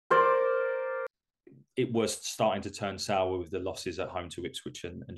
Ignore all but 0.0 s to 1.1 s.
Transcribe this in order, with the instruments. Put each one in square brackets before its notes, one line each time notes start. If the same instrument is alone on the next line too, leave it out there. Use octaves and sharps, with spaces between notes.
[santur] A#4 C5 D5